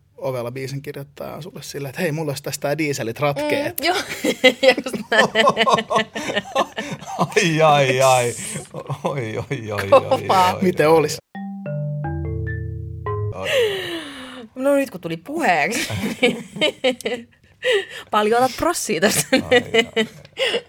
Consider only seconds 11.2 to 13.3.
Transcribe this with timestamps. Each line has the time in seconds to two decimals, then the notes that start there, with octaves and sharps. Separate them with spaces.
11.35 G3
11.66 D3
12.04 E2
12.25 A2
12.47 A6
13.06 G#2